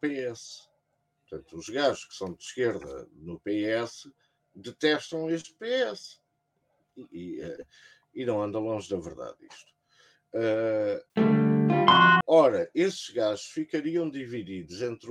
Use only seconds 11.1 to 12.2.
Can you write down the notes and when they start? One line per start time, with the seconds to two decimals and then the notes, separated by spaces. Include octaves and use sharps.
11.17 D3 G3 A3
11.70 G3 F4
11.88 F2 F#4 C6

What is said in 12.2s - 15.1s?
ora, esses gajos ficariam divididos entre